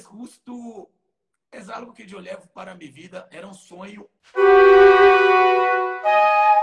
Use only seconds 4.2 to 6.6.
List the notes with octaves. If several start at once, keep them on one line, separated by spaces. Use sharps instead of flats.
F#4 G4 B4 F#5
D#5 G#5